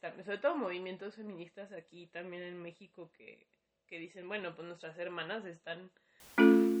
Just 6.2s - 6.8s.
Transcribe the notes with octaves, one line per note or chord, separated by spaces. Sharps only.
A3 C#4 F4 A4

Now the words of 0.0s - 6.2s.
también, sobre todo movimientos feministas aquí también en México que, que dicen, bueno, pues nuestras hermanas están